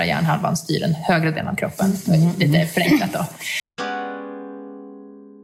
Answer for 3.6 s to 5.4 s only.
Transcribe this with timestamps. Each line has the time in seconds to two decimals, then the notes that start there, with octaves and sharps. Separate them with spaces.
3.78 G#3 B3 C#4 G4 D5 F#5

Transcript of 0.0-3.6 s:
hjärnhalvan styr den högra delen av kroppen. Lite förenklat då.